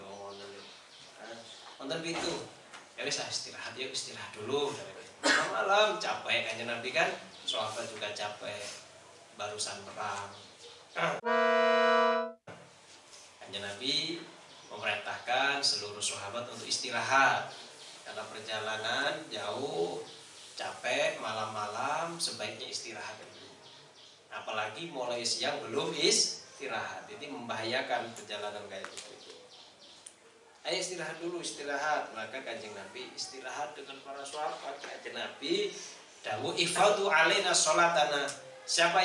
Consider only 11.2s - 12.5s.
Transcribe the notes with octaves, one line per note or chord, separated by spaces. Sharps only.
A#3 B4 E5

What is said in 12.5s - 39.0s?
Kan Nabi memerintahkan seluruh sahabat untuk istirahat. Karena perjalanan jauh capek malam-malam sebaiknya istirahat dulu. Apalagi mulai siang belum istirahat. Jadi membahayakan perjalanan kayak gitu. Ayo istirahat dulu istirahat. Maka kanjeng Nabi istirahat dengan para sahabat. Kanjeng Nabi dawu ifadu alaina sholatana. Siapa